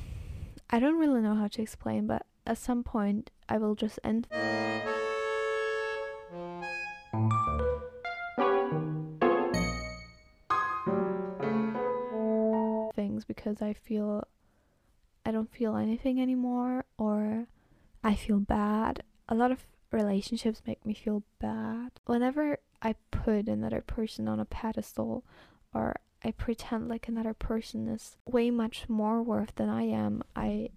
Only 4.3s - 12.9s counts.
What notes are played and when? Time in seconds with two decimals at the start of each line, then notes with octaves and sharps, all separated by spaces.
4.32 A2 A#3 D#5
4.86 A4 C#5
6.30 F3
6.62 G#5
7.13 A2
7.31 D6
7.47 D2
7.59 B4
8.05 F5
8.38 B3 C#4 G4 B4 C#5
8.72 D#3
9.21 B3 C4 F4 G#4 A4 C#5
9.54 A#1 D#5 C#7
10.50 C6 D#6 G#6
10.86 F#3 G3
11.40 C#3 A3
11.75 B3 G#4
12.12 A3
12.53 A#5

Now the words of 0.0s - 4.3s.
i don't really know how to explain but at some point i will just end